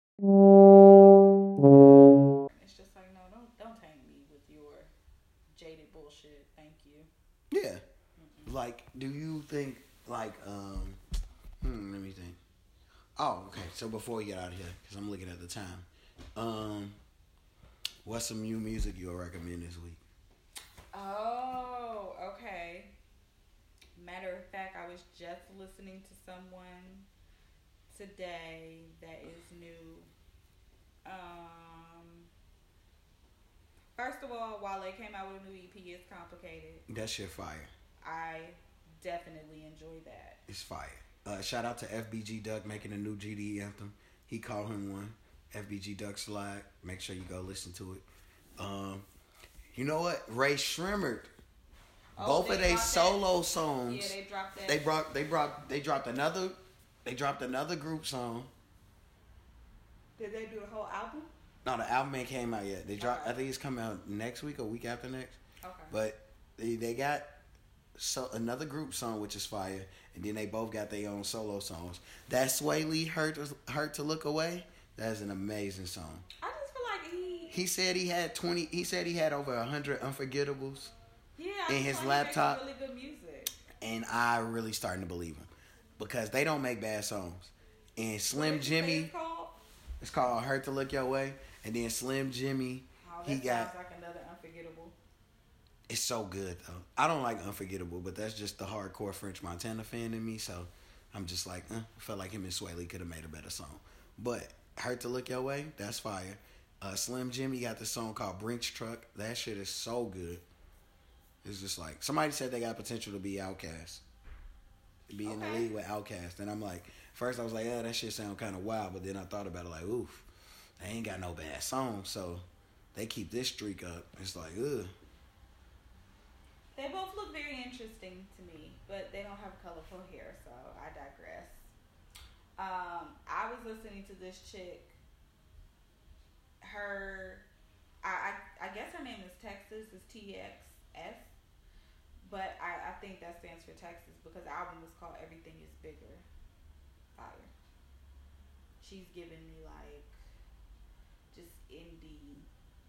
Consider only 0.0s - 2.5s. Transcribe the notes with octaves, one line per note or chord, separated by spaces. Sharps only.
G3
C#3